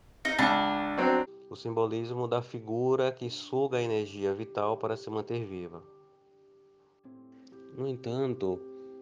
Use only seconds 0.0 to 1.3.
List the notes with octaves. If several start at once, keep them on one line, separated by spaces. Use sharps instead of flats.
D#4
C#2 D4
F#3 C4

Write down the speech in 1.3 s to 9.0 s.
O simbolismo da figura que suga a energia vital para se manter viva. No entanto,